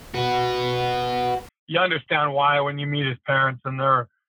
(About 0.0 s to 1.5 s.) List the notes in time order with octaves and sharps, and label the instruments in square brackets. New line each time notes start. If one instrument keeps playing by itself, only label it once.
[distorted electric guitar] F#4 B4